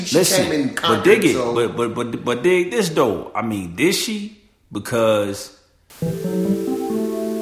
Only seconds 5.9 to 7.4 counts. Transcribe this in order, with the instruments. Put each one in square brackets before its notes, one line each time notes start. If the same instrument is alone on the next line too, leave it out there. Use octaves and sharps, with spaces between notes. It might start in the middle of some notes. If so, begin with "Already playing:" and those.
[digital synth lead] E3 [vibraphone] G4
[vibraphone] A4
[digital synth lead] F#3 [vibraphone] E4 G4
[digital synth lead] G3
C4
[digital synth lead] A3 [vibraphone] F#4 A4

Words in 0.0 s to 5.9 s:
she Listen, came in contact, but dig it. so But but but but dig this though. I mean, did she? Because